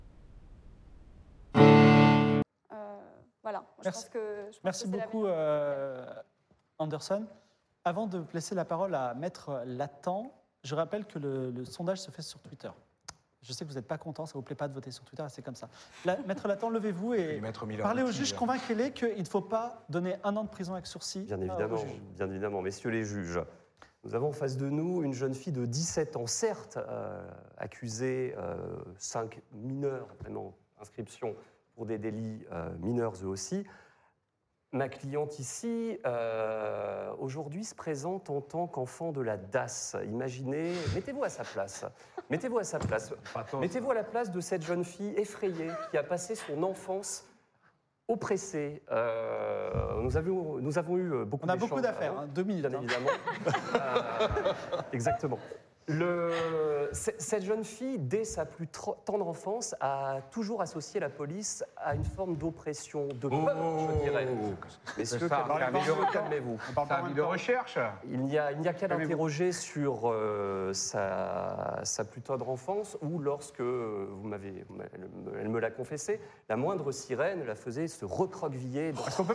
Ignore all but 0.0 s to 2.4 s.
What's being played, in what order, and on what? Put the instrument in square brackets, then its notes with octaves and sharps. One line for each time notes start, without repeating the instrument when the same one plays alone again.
[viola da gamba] A2 D3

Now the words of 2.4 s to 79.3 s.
Euh, voilà. Je Merci. pense que, je pense Merci que c'est la beaucoup, euh, Anderson. Avant de laisser la parole à Maître Latent, je rappelle que le, le sondage se fait sur Twitter. Je sais que vous n'êtes pas content, ça ne vous plaît pas de voter sur Twitter, c'est comme ça. Maître Latent, levez-vous Et et Maître Miller parlez au juge, convainquez-les qu'il ne faut pas donner un an de prison avec sursis. Bien euh, évidemment, bien évidemment, messieurs les juges. Nous avons en face de nous une jeune fille de 17 ans, certes euh, accusée, euh, cinq mineurs, vraiment, inscription pour des délits euh, mineurs eux aussi. Ma cliente ici, euh, aujourd'hui, se présente en tant qu'enfant de la DAS. Imaginez, mettez-vous à sa place. Mettez-vous à sa place. Mettez-vous à la place de cette jeune fille effrayée qui a passé son enfance oppressée. Euh, nous, avons, nous avons eu euh, beaucoup On a beaucoup d'affaires, hein, deux minutes. Bien hein. évidemment. Euh, exactement. Le- cette jeune fille, dès sa plus tendre enfance, a toujours associé la police à une forme d'oppression, de peur, je dirais. Messieurs, Oh. calmez-vous, même de recherche. Il n'y a, il n'y a qu'à l'interroger sur euh, sa, sa plus tendre enfance ou lorsque, euh, vous m'avez, elle, me- l'a confessé, la moindre sirène la faisait se recroqueviller dans Est-ce qu'on peut